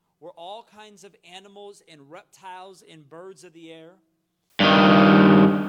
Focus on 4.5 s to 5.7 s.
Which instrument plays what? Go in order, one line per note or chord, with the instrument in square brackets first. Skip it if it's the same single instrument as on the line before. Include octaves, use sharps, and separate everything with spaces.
[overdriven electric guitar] G2 D#3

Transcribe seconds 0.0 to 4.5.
were all kinds of animals and reptiles and birds of the air.